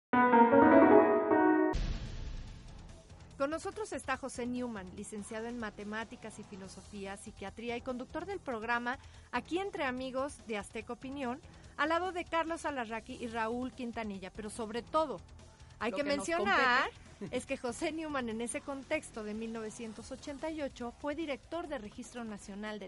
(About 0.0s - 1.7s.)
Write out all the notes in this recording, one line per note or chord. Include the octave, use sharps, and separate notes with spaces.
B3
A#3
A#3 C#4
B3 D#4
C#4 E4
D#4 F#4
E4 G#4
D#4 F#4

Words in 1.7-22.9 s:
Con nosotros está José Newman, licenciado en Matemáticas y Filosofía, Psiquiatría y conductor del programa Aquí entre amigos de Azteca Opinión, al lado de Carlos Alarraqui y Raúl Quintanilla, pero sobre todo hay que, mencionar es que José Newman en ese contexto de 1988 fue director de Registro Nacional de